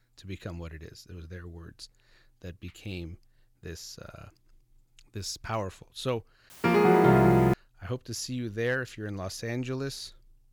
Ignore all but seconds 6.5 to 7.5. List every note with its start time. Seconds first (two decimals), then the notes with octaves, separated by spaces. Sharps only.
6.64 F3 A#3 A#4
6.74 G#3 G#4
6.84 F3 F#3 F#4
6.94 E4
7.04 C2 F3 F4
7.24 F3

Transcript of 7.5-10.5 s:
I hope to see you there if you're in Los Angeles